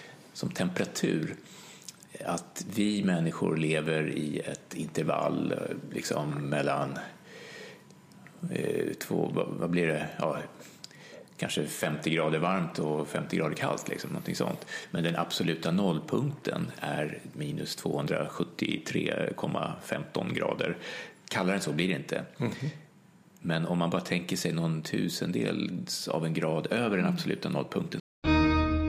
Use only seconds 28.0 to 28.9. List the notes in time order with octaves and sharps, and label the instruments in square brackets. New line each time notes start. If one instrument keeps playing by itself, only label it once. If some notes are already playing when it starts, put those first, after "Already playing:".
[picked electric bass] E1 D#2 D#3 [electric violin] D#4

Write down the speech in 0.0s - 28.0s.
som temperatur att vi människor lever i ett intervall liksom mellan eh, två, vad blir det, ja, kanske 50 grader varmt och 50 grader kallt, liksom, någonting sånt. Men den absoluta nollpunkten är minus 273,15 grader. Kallare än så blir det inte. Mm. Men om man bara tänker sig någon tusendels av en grad över den absoluta nollpunkten